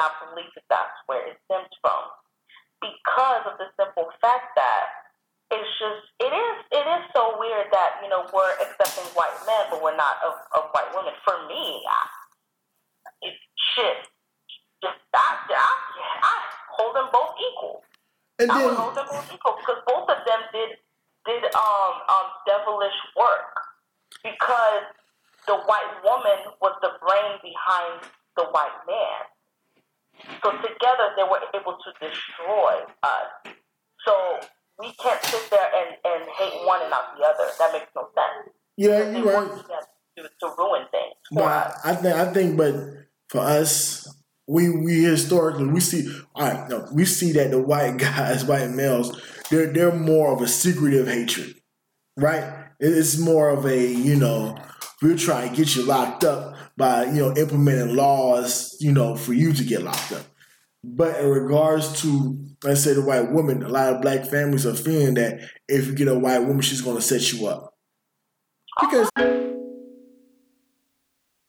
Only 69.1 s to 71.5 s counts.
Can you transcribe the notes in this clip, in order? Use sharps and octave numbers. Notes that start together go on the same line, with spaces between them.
B3 C#4 G#4 B4 E5